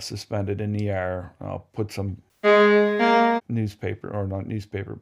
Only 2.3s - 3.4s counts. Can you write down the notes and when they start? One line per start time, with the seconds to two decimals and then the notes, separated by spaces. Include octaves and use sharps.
2.44 G#3
3.00 A#3